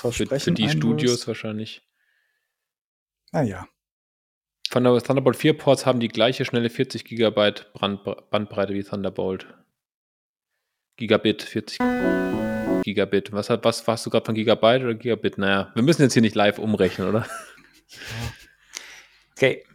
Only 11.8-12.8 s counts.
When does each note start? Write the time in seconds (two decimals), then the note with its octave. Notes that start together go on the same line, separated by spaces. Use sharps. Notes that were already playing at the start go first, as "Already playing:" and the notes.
Already playing: B3
12.00 F#3 C#4 E4
12.33 A2
12.66 F#3 C#4 E4